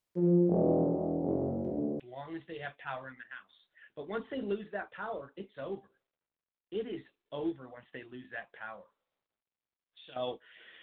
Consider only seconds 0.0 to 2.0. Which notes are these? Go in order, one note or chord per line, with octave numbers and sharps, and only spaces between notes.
F3
E1
E1
F#1
D2